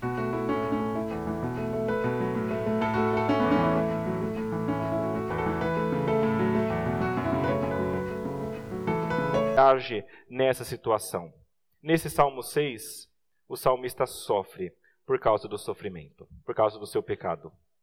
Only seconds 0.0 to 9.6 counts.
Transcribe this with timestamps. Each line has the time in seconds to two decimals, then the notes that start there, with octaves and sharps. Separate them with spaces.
0.02 B2 F#4
0.17 A3 F#4
0.33 A3 E4
0.49 A2 C#4
0.64 A3
0.72 C#4
0.80 A3
0.95 A3 E4
1.11 E2
1.27 E3
1.43 B2
1.57 A3
1.73 A3
1.88 A3 B4
2.04 B2
2.20 F#3
2.35 A2
2.51 A3
2.66 A3
2.81 A2 A4
2.94 A3 F#4
3.13 A3 A4
3.28 A3 C#4
3.40 E2 B3
3.51 C#4
3.59 E3 E4
3.76 A3
3.91 A2
4.06 F#3
4.22 A3
4.37 A2
4.52 E3
4.68 A2 C#4
4.80 E4
4.84 A3
4.92 E4
4.99 A3 F#4
5.14 A3 F#4
5.30 E2 B4
5.38 A4
5.46 E3
5.61 E3 B4
5.77 A3
5.92 C#3
6.08 A3 A4
6.23 A2
6.39 F#3
6.55 A3
6.70 E2
6.86 B2
7.00 F#3 F#4
7.17 F#2
7.24 E4
7.33 C#3
7.44 B4
7.48 A3 C#5
7.63 F#2
7.71 B4
7.79 F#3
7.93 F#3 B4
8.10 A3
8.25 C#3
8.41 A3
8.56 A2
8.71 F#3
8.87 E3 A4
9.03 A3
9.10 B4
9.18 C#3
9.33 A3 C#5